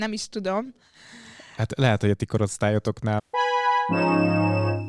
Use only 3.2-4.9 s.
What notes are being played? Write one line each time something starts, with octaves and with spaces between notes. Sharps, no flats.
B4 G#5 B5
G#2 F3 C#4 D#4 E7